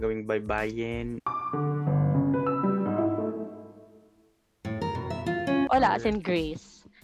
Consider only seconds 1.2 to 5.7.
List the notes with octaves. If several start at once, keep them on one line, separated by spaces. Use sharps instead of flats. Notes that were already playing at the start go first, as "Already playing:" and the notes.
D6
D3
G1
C#3
B4
E6
G3
G#2
E4
A3
A2
A#4
B2
E5
F4
C#4